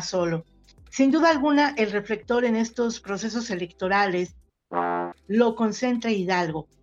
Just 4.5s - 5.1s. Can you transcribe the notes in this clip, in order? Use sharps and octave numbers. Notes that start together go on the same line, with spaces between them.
F2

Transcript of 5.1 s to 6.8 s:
lo concentra Hidalgo,